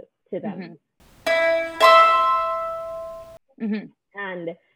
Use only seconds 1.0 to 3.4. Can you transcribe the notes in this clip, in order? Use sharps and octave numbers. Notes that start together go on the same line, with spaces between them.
E4
E5 C6 E6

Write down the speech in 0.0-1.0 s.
to, to them.